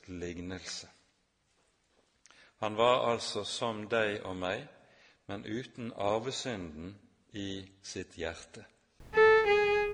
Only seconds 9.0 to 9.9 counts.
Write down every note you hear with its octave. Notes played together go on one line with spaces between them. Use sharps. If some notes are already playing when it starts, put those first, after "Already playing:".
A4
G#4